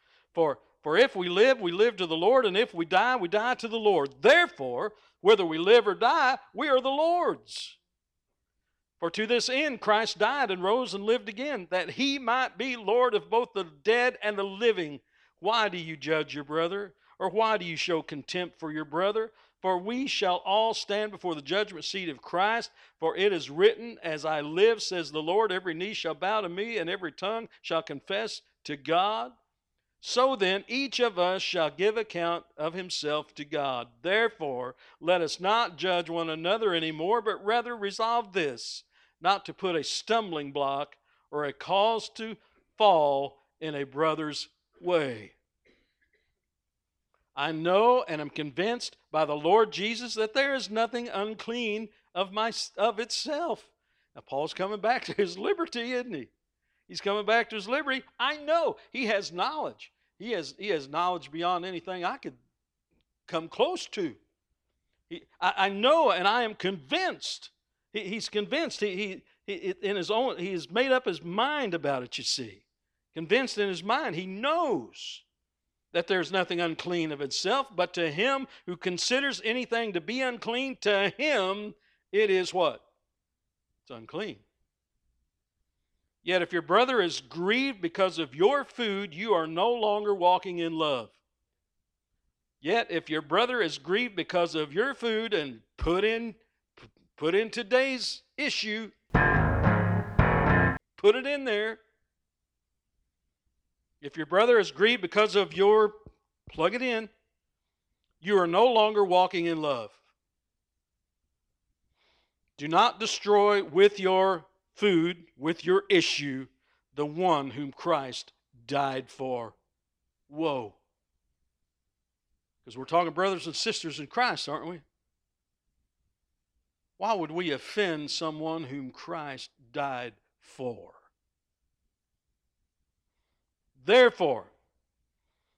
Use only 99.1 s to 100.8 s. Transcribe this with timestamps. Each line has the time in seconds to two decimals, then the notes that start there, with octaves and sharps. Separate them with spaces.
99.14 F1 G2 D3
99.34 G#1 D#2
99.64 G#2 F3 G#3
100.19 E1 A1 G#2 C#3
100.49 A#1 F2 G#2 D3